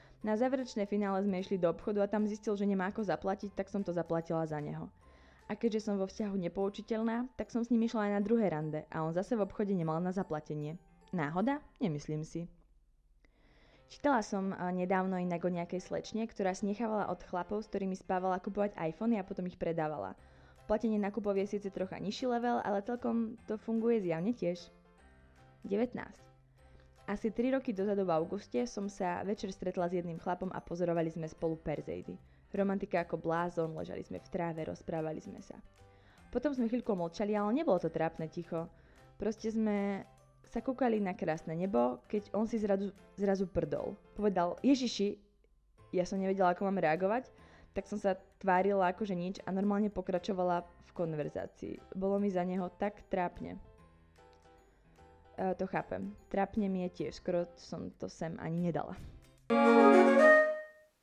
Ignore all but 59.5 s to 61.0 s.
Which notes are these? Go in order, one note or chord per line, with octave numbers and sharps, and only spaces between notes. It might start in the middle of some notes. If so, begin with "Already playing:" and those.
Already playing: A#3 C#4
A#4
G#4
F#4
C#5
D#5